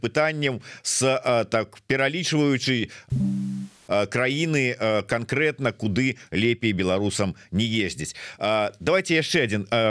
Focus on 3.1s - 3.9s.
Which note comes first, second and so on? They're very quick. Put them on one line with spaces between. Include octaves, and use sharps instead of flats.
C3 A#3 G3 D4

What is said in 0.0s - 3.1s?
пытанняў с так пералічваючы